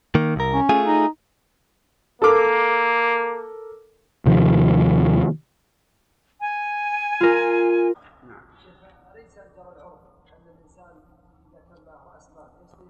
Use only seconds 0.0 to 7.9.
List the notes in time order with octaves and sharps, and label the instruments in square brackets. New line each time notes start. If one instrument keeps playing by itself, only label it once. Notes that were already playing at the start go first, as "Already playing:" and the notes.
[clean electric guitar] D#3 A#3
C2 A#4
[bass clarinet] C#4
[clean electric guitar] A3 F4 G#4
[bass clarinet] D#4
[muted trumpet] A#3 [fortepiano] A4 A#4 D6
[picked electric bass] D#2 C3 D#3 F3
[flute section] G#5
[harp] F4 A#4